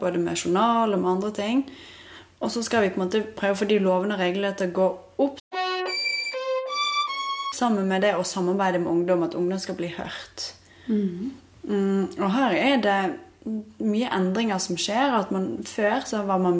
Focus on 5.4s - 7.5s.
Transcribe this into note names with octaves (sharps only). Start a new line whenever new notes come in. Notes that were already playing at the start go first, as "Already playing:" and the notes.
F#4
D7
C5
D6
C#6